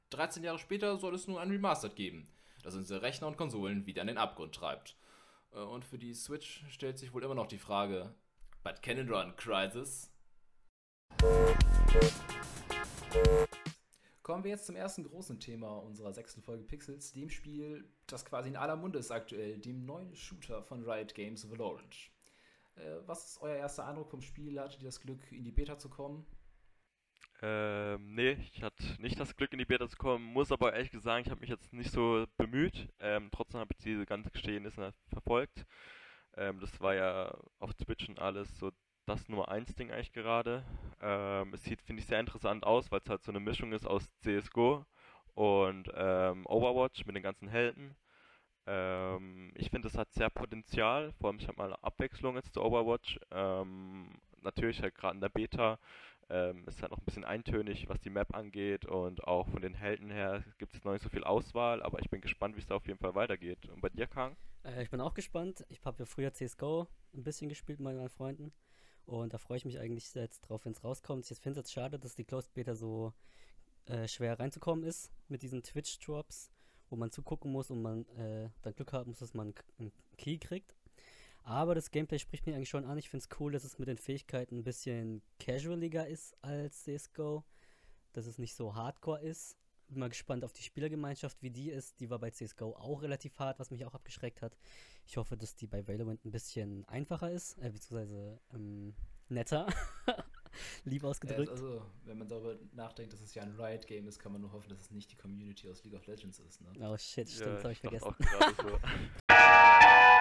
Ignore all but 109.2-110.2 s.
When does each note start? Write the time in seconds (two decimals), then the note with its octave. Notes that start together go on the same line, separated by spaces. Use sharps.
109.30 A#4 D5 E5 F#5 G#5
109.81 B4 F#5 G#5 A5